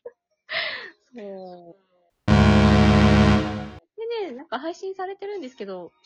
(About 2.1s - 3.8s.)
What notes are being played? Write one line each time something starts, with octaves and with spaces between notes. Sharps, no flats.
D2 G#2